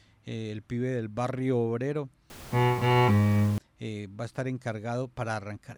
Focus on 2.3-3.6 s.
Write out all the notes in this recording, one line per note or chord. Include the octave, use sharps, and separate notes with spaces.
B2
B2
G#2